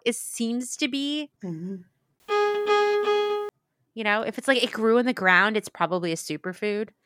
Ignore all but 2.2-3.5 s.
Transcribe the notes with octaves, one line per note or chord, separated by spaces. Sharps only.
G#4
G#4
G#4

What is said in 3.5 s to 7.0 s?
You know, if it's like it grew in the ground, it's probably a superfood.